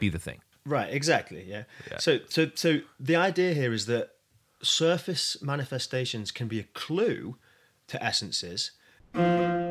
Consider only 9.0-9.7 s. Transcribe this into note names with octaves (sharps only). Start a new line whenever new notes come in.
F3